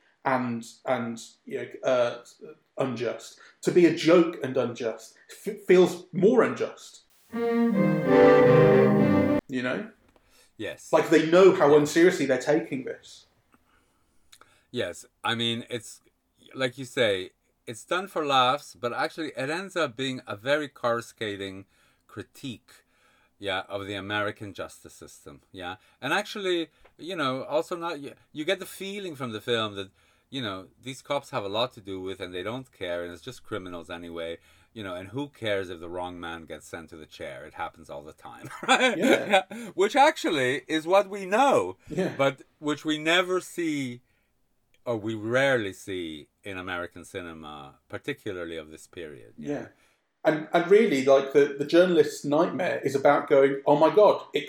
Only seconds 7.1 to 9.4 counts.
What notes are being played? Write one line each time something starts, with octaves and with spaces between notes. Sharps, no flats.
A#3
D#3 F3 G3 C5
D3 C4 D4 G4 A4 B4
C3 D#3 G#3 C4 G4
G2 B2 C4 D4